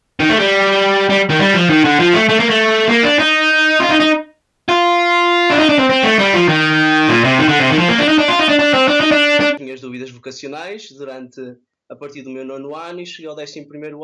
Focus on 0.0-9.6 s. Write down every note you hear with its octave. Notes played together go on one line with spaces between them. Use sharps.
D#3
A3
G3
G3
D#3
G3
F3
D#3
D3
F3
A3
A3
A#3
A3
A#3
D4
D#4
F4
D#4
D#4
F4
D4
D#4
D4
C4
C4
A3
G3
F3
D#3
A#2
C3
D#3
D3
C3
D#3
F3
A#3
D4
D#4
D4
F4
D#4
D4
D4
C4
D4
D#4
D4
D4